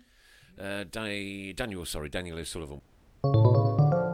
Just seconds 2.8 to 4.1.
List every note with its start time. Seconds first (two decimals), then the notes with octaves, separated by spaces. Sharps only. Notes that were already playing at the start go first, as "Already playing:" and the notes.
3.24 C#3
3.34 A2
3.45 B2
3.55 C#3
3.65 C#3
3.79 D3
3.92 F3